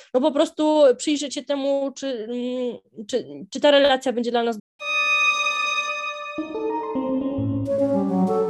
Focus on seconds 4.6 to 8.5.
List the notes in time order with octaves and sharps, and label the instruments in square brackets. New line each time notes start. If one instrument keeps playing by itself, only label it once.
[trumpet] D5 [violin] D#6
[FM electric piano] D#4
A4
A#5
C6
C4
C4
C#4
A2
[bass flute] C#5
C#4
G3
F#3
A4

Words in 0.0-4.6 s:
No po prostu przyjrzeć się temu, czy, mm, czy, czy ta relacja będzie dla nas